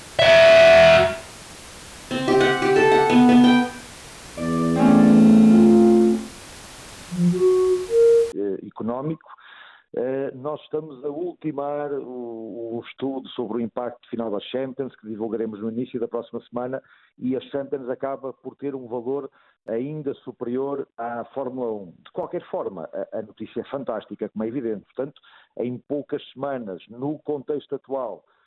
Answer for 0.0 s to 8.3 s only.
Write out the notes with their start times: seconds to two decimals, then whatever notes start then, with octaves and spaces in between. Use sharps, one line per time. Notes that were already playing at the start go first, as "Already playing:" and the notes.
0.19 F#4 E5
2.11 C4
2.28 G4
2.41 F#5
2.62 G4
2.76 A4
2.92 F#5
3.10 B3
3.29 B3
3.44 G5
4.37 E2 D5
4.75 A3 C4 C#4
5.50 F4
7.11 F3
7.32 F#4
7.89 A#4